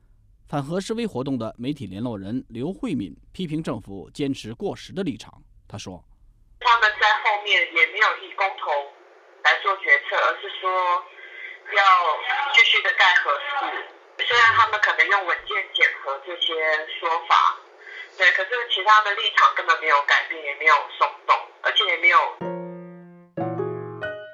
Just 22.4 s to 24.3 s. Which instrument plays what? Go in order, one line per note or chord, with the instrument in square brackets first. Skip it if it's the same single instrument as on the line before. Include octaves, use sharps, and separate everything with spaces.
[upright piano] F3 [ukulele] A#4 C#5
[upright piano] A#2 E3 [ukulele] C#5 F#5
[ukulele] F#4 G#4
[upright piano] D#5 F#6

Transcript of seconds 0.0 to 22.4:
反核示威活动的媒体联络人刘慧敏批评政府坚持过时的立场。他说：“他们在后面也没有以公投来做决策，而是说要继续的盖核四。虽然他们可能用稳健检核这些说法，对，可是其他的立场根本没有改变，也没有松动，而且也没有